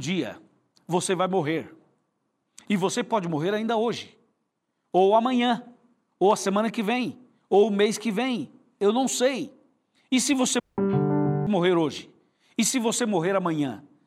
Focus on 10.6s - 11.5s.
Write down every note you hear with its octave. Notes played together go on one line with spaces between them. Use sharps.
G3
D3
D4
D3